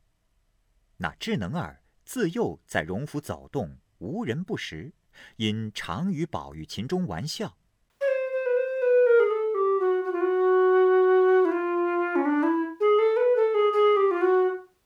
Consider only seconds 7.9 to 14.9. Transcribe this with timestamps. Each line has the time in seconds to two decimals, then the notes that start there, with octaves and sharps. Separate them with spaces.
8.01 C#5
8.08 C5
8.32 C5
8.46 B4
8.57 C5
8.82 B4
9.06 A#4
9.20 G#4
9.30 A4
9.54 G4
9.80 F#4
10.04 F#4
10.12 F4
10.21 F#4
11.45 E4
11.51 F4
12.16 C#4
12.25 D4
12.43 E4
12.80 G#4
12.99 A4
13.17 B4
13.36 A4
13.54 G#4
13.73 G#4
13.96 G4
14.11 F4
14.21 F#4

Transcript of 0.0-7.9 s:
那智能儿自幼在荣府走动，无人不识，因常与宝玉、秦钟玩笑。